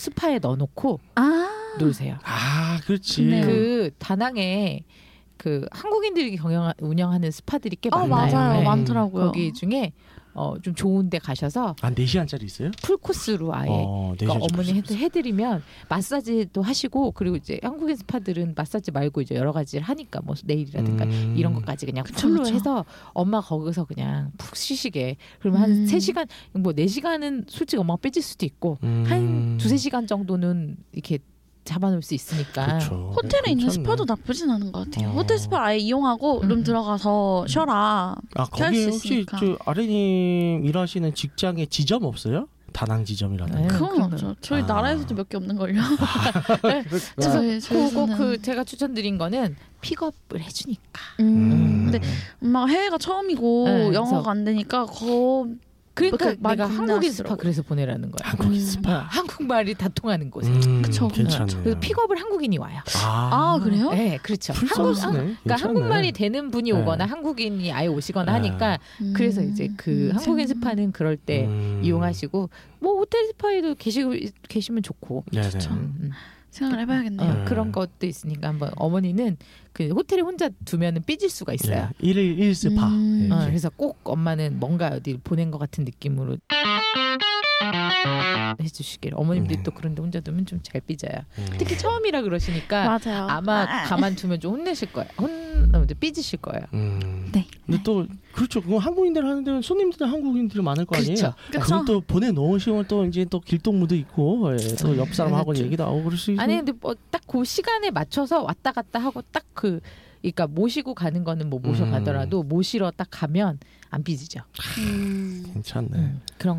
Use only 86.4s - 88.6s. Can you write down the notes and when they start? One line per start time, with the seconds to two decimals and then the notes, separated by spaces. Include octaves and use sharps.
86.52 D4
86.65 G#3
86.77 A4
86.95 C4
87.21 G#4
87.44 D5
87.61 G#3
87.73 F3
87.90 F#4
88.05 C#3
88.20 F#3
88.35 A2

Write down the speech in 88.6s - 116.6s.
해주시길. 어머님들이 음. 또 그런데 혼자 두면 좀잘 삐져요. 음. 특히 처음이라 그러시니까 맞아요. 아마 아. 가만 두면 좀 혼내실 거예요. 혼 삐지실 거예요. 음. 네. 근데 또 그렇죠. 그거 한국인들 하는 데는 손님들은 한국인들이 많을 거 아니에요. 그렇죠. 그걸 또 보내 놓으시면 또 이제 또 길동무도 있고 예, 또옆 사람하고 그렇죠. 얘기도 하고 그럴 수 있고. 아니 근데 뭐딱그 시간에 맞춰서 왔다 갔다 하고 딱그 그러니까 모시고 가는 거는 뭐 모셔가더라도 모시러 딱 가면 안 삐지죠. 음. 괜찮네. 음, 그런